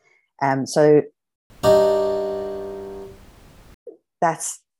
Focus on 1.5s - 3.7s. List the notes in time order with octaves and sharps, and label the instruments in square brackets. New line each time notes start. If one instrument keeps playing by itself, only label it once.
[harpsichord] G2 D4 D#4 F#4 D5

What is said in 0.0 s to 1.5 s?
Um, so